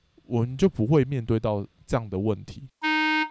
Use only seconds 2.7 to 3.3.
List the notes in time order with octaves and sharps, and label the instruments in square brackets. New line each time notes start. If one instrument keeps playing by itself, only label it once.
[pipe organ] D#4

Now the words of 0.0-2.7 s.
我们就不会面对到这样的问题。